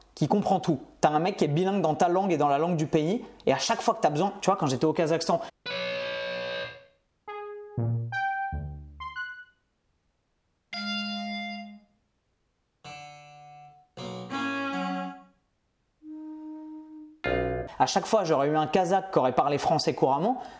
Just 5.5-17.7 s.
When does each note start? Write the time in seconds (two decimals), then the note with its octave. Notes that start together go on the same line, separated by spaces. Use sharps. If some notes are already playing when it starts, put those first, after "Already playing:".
5.66 B4 C#5
7.28 G#4
7.78 A#2
8.12 G5
8.52 D2
9.00 C6
9.16 F#6
10.74 G#3 F5
12.85 D3
13.97 B1 A#3
14.31 A2 A#3 C#4
14.73 F#3
16.02 D#4
17.24 B1 C#4 F4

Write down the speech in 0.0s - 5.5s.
qui comprend tout. Tu as un mec qui est bilingue dans ta langue et dans la langue du pays, et à chaque fois que tu as besoin, tu vois, quand j'étais au Kazakhstan,